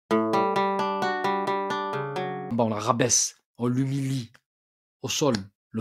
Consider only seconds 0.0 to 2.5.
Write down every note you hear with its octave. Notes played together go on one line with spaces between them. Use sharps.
A2
G3
G3
D4
F#4
G3
G3
D4
C#3
F#3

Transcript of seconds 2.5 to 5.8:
bas, on la rabaisse, on l'humilie au sol, le